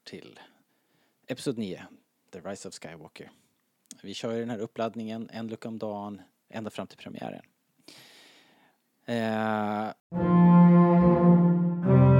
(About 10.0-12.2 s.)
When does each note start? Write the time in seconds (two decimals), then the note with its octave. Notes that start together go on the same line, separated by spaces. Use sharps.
10.15 D#2 F3
11.00 D#2
11.86 F2 C3 G3